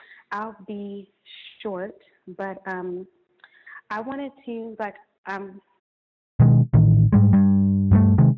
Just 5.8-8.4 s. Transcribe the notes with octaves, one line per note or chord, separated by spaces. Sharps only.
B2 D#3 G#3
A1 A2 D#3
G#2 G3 G#3
G2 G3
G2 G3 A3
C3 D#3 G#3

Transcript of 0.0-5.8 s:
I'll be short, but um, I wanted to, like, I'm